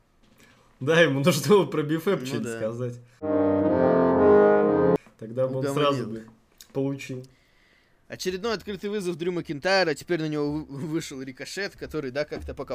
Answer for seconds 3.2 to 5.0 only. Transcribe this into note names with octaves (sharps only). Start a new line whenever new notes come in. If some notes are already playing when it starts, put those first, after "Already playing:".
Already playing: G2 D#3
C4
C#4
C4
F2 C3 F3 D#4
C4
A#3
G#2 D#3 G#3
F2 C#3 F3